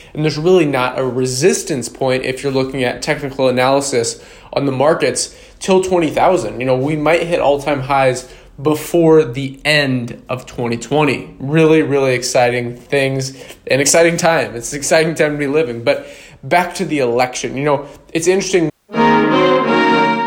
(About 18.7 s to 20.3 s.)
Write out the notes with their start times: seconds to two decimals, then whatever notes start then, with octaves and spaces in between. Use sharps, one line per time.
18.94 D#3 G#3 A#3 C4 A#4
19.29 F#3 C4 C#4 C5
19.64 D#3 F#3 A#3 C#4 A#4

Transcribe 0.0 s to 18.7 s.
and there's really not a resistance point if you're looking at technical analysis on the markets till 20,000. You know, we might hit all time highs before the end of 2020. Really, really exciting things, an exciting time. It's an exciting time to be living. But back to the election, you know, it's interesting